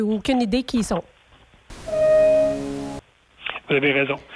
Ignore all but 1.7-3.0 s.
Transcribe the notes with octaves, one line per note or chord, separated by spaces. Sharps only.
C#3 G#3 C#4 D#5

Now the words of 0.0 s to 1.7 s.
aucune idée qui ils sont.